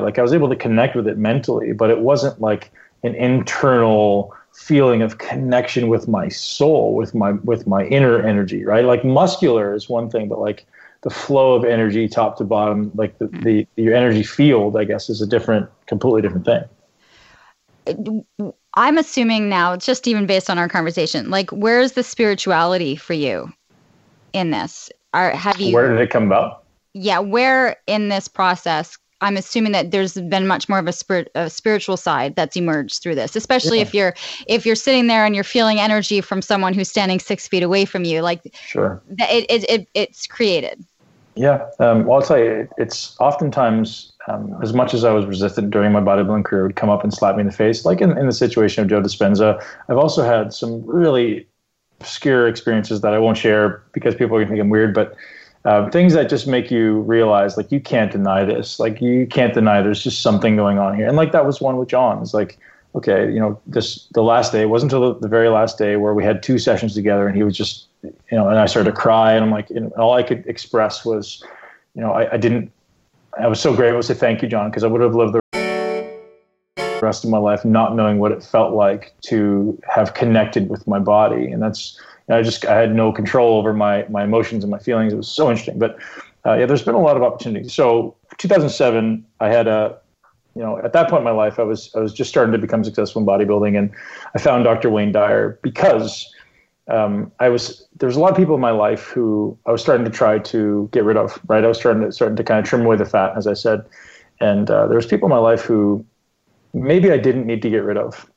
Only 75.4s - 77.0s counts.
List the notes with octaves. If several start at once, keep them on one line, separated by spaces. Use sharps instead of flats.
F#3 A3 D4 F#4 A4
F#3 C#4 F4 A4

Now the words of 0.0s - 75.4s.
Like I was able to connect with it mentally, but it wasn't like an internal feeling of connection with my soul, with my with my inner energy, right? Like muscular is one thing, but like the flow of energy top to bottom, like the, the your energy field, I guess, is a different, completely different thing. I'm assuming now, just even based on our conversation, like where's the spirituality for you in this? Are have you? Where did it come about? Yeah, where in this process? I'm assuming that there's been much more of a, spirit, a spiritual side that's emerged through this, especially yeah. if you're if you're sitting there and you're feeling energy from someone who's standing six feet away from you. Like, sure, it, it, it it's created. Yeah, um, well, I'll tell you, it's oftentimes um, as much as I was resistant during my bodybuilding career, would come up and slap me in the face. Like in, in the situation of Joe Dispenza, I've also had some really obscure experiences that I won't share because people are going to think I'm weird, but uh, things that just make you realize like you can't deny this. Like you can't deny there's just something going on here. And like that was one with John. It's like, okay, you know, this the last day. It wasn't until the, the very last day where we had two sessions together, and he was just you know, and I started to cry, and I'm like, and all I could express was, you know, I, I didn't. I was so grateful to say thank you, John, because I would have lived the